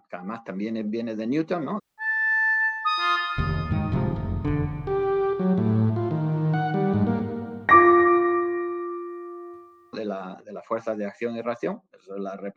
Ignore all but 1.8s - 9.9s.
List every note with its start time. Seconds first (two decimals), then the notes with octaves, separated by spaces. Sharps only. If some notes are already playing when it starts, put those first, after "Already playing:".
2.00 A5
2.85 D#6
3.00 F4
3.38 F1 D#2
3.70 G#2 D#3
3.92 D1 C3 F3 G#3
4.16 F1
4.45 E1 D3
4.87 G4
5.39 F#3
5.58 A2
5.96 F4
6.11 D#3
6.54 F#5
6.74 G3
6.94 G#2
7.07 A#3
7.69 F4 D6 A#6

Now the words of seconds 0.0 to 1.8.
además también viene de Newton, ¿no?